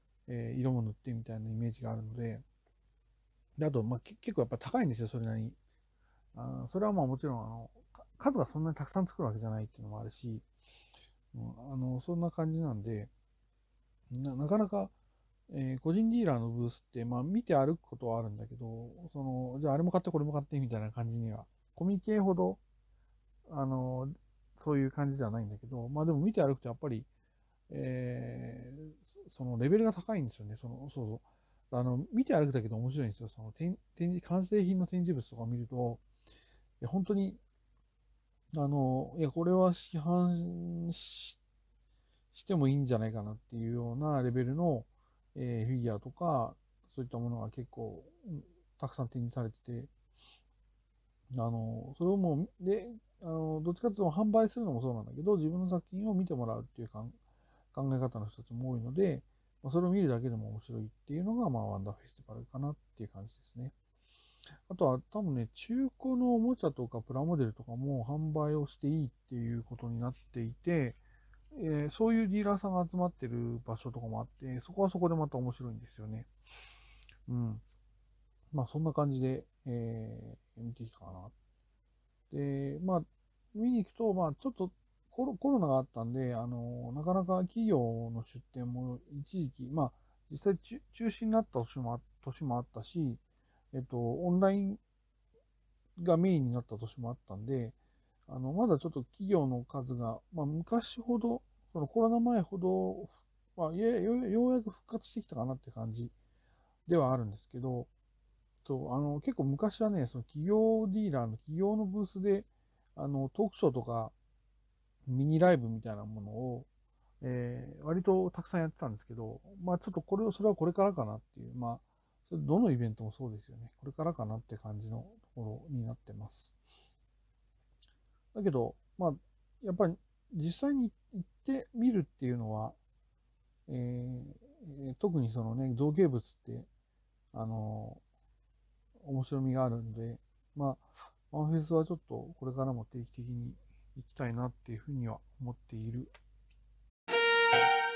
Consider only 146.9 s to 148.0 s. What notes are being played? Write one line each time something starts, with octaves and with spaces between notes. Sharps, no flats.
A#4
F#5 G5 A#5 G6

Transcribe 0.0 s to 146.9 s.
えー色も塗ってみたいなイメージがあるので、であと、まあ、結構やっぱ高いんですよ、それなりに。あそれはまあもちろん、あの、数がそんなにたくさん作るわけじゃないっていうのもあるし、うんあの、そんな感じなんで、ななかなか、えー個人ディーラーのブースって、まあ見て歩くことはあるんだけど、その、じゃああれも買ってこれも買ってみたいな感じには、コミケほど、あの、そういう感じではないんだけど、まあでも見て歩くとやっぱり、えーそのレベルが高いんですよね。その、そうそう。あの、見て歩くだけで面白いんですよ。その展示、完成品の展示物とかを見ると、いや本当に、あの、いや、これは市販ししてもいいんじゃないかなっていうようなレベルの、えーフィギュアとか、そういったものが結構、たくさん展示されてて、あの、それをもう、で、あの、どっちかというと販売するのもそうなんだけど、自分の作品を見てもらうっていうかん考え方の人たちも多いので、まあ、それを見るだけでも面白いっていうのが、まあ、ワンダーフェスティバルかなっていう感じですね。あとは多分ね、中古のおもちゃとかプラモデルとかも販売をしていいっていうことになっていて、えーそういうディーラーさんが集まってる場所とかもあって、そこはそこでまた面白いんですよね。うん。まあそんな感じで、えー見てきたかな。で、まあ、見に行くと、まあちょっとコロコロナがあったんで、あの、なかなか企業の出店も一時期、まあ実際中止になった年も年もあったし、えっと、オンラインがメインになった年もあったんで、あの、まだちょっと企業の数が、まあ昔ほど、そのコロナ前ほど、まあ、よようやく復活してきたかなって感じではあるんですけど、そう、あの、結構昔はね、その企業ディーラーの企業のブースで、あの、トークショーとか、ミニライブみたいなものを、えー割とたくさんやってたんですけど、まあちょっとこれを、それはこれからかなっていう、まあ、それどのイベントもそうですよね。これからかなって感じのところになってます。だけど、まあ、やっぱり実際に行ってみるっていうのは、えーえ特にそのね、造形物って、あの面白みがあるんで、まあ、ワンフェスはちょっとこれからも定期的に行きたいなっていうふうには思っている